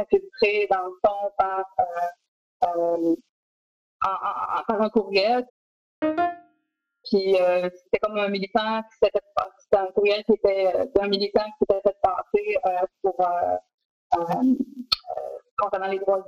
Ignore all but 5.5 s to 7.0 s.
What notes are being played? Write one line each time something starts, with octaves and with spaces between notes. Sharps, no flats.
D#4
F4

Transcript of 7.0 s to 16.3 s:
puis euh, c'était comme un militant qui s'était c'était un courriel qui était euh, d'un militant qui s'était fait passer euh, pour concernant les droits